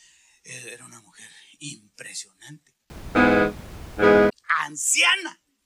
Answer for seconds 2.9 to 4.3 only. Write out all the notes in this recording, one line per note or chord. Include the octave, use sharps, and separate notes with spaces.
G#2 E3 G#3 B3
G#2 E3 G#3 B3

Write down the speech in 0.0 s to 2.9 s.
Era una mujer impresionante,